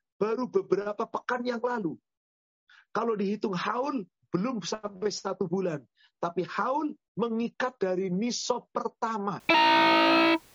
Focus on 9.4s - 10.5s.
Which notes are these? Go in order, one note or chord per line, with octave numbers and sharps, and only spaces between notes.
E4 A#5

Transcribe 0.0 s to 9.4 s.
baru beberapa pekan yang lalu. Kalau dihitung haul, belum sampai satu bulan. Tapi haul mengikat dari nisab pertama.